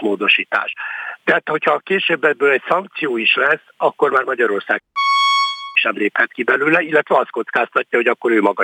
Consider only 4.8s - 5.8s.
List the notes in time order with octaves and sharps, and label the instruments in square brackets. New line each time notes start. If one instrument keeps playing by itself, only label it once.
[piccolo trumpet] C#6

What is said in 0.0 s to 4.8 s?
módosítás. Tehát, hogyha később ebből egy szankció is lesz, akkor már Magyarország